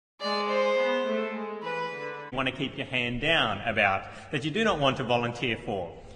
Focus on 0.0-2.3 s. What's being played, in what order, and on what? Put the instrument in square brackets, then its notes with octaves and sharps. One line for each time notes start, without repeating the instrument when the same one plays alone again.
[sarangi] G#3 [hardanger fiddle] D5
[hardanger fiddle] C5
[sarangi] B3
A3
G#3
[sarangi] E3 [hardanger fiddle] B4
[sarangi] D3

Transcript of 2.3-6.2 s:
want to keep your hand down about, that you do not want to volunteer for.